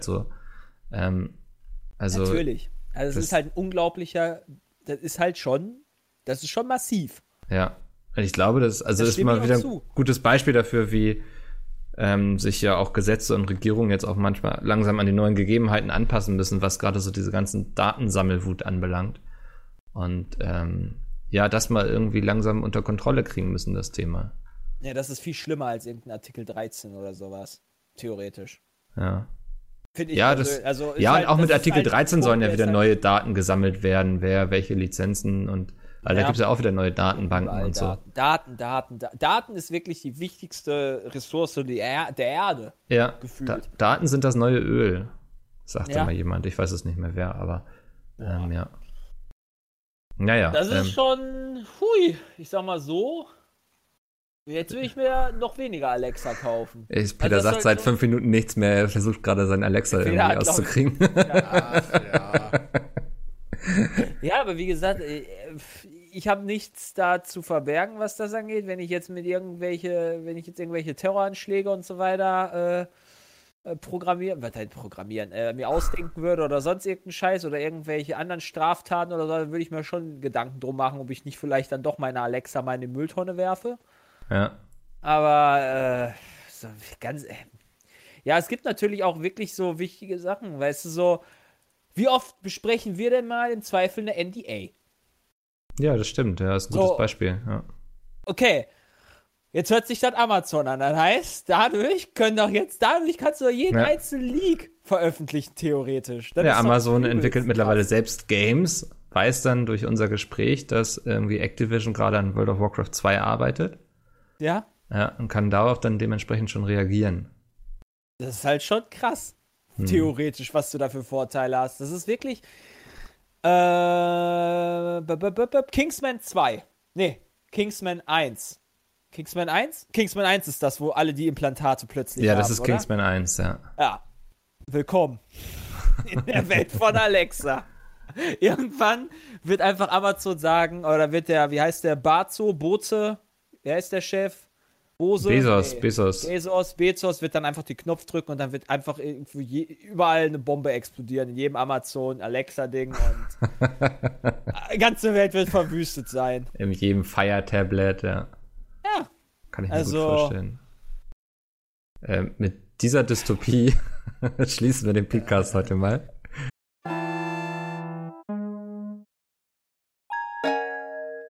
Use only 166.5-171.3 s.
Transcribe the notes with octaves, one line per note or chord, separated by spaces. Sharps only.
E3 E4 F4 D5 G5 A5
G#3
G#5 A#5 G#6
C#4 A#4 D#5 F#5 G#5 G#6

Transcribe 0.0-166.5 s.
So, ähm, also Natürlich. Also es das- ist halt ein unglaublicher, das ist halt schon, das ist schon massiv. Ja, ich glaube, das also Da ist mal wieder ein zu. gutes Beispiel dafür, wie ähm, sich ja auch Gesetze und Regierungen jetzt auch manchmal langsam an die neuen Gegebenheiten anpassen müssen, was gerade so diese ganzen Datensammelwut anbelangt. Und ähm, ja, das mal irgendwie langsam unter Kontrolle kriegen müssen, das Thema. Ja, das ist viel schlimmer als irgendein Artikel 13 oder sowas. Theoretisch. Ja. Finde ich Ja, persö- das, also ja, halt- und auch mit Artikel halt ein 13 sollen Punkt, ja der wieder halt neue Daten gesammelt werden, wer welche Lizenzen und also da Ja. gibt's ja auch wieder neue Datenbanken Überall und so. Daten, Daten, Daten, Da- Daten ist wirklich die wichtigste Ressource der, er der Erde. Ja, gefühlt. da, Daten sind das neue Öl, sagte Ja. mal jemand. Ich weiß es nicht mehr wer, aber ähm, ja. Naja, Das ähm, ist schon, hui, ich sag mal so. Jetzt will ich mir noch weniger Alexa kaufen. ich, Peter das sagt seit fünf Minuten nichts mehr. Er versucht gerade sein Alexa irgendwie auszukriegen. Ach, ja. Ja, aber wie gesagt, äh, ich habe nichts da zu verbergen, was das angeht. Wenn ich jetzt mit irgendwelche, wenn ich jetzt irgendwelche Terroranschläge und so weiter äh, äh, programmieren, was halt programmieren, äh, mir ausdenken würde oder sonst irgendeinen Scheiß oder irgendwelche anderen Straftaten oder so, dann würde ich mir schon Gedanken drum machen, ob ich nicht vielleicht dann doch meine Alexa mal in die Mülltonne werfe. ja. Aber äh, so ganz. Äh, ja, es gibt natürlich auch wirklich so wichtige Sachen, weißt du, so. Wie oft besprechen wir denn mal im Zweifel eine NDA? ja, das stimmt. Ja, ist ein So. gutes Beispiel. Ja. Okay. Jetzt hört sich das Amazon an. Das heißt, dadurch können doch jetzt, dadurch kannst du doch jeden Ja. einzelnen League veröffentlichen, theoretisch. Das Ja, Amazon übelst entwickelt mittlerweile selbst Games, weiß dann durch unser Gespräch, dass irgendwie Activision gerade an World of Warcraft 2 arbeitet. Ja, Ja, und kann darauf dann dementsprechend schon reagieren. das ist halt schon krass. Hm. Theoretisch, was du da für Vorteile hast. Das ist wirklich. Äh, b- b- b- b- Kingsman 2. Nee, Kingsman 1. Kingsman 1? Kingsman 1 ist das, wo alle die Implantate plötzlich Ja, haben. das ist oder? Kingsman 1, ja. Ja. Willkommen in der Welt von Alexa. Irgendwann wird einfach Amazon sagen, oder wird der, wie heißt der, Bazo, Boze, wer ist der Chef? Bose? Bezos, Nee. Bezos. Bezos, Bezos wird dann einfach den Knopf drücken und dann wird einfach je, überall eine Bombe explodieren, in jedem Amazon, Alexa-Ding und die ganze Welt wird verwüstet sein. In jedem Fire-Tablet, ja. Ja. Kann ich mir Also- gut vorstellen. Ähm, mit dieser Dystopie schließen wir den Podcast heute mal.